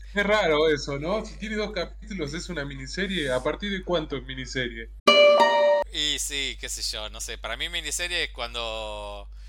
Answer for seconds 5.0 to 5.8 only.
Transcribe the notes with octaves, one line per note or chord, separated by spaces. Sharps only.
D5
A#5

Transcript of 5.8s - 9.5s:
Y sí, qué sé yo, no sé. Para mí miniserie es cuando